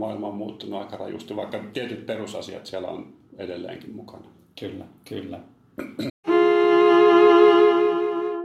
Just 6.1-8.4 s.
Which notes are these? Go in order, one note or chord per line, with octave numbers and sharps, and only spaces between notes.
F4 G#4